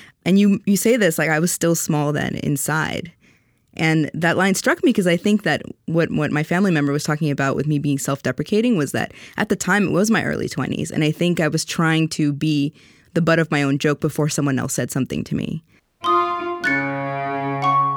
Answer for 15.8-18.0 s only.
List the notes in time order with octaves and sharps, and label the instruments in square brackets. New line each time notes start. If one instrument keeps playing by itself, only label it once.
[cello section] F4 [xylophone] C6 D#6
[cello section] C#3 [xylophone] F#6 A6 C#7
[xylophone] F#5 C#6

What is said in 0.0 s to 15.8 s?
And you you say this like I was still small then inside. And that line struck me because I think that what what my family member was talking about with me being self-deprecating was that at the time it was my early 20s and I think I was trying to be the butt of my own joke before someone else said something to me